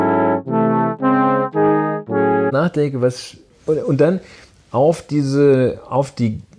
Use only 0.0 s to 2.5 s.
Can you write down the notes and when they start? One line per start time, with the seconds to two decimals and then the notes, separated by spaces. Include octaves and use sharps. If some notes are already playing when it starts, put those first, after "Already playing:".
Already playing: G#2 F#3 C#4 E4 A4
0.46 C3 E3 A3
1.00 C#3 G#3 C4
1.54 D#3 G#3 D#4 G#4
2.09 A2 F#3 C#4 G#4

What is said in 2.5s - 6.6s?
nachdenke, was. Und, und dann auf diese, auf die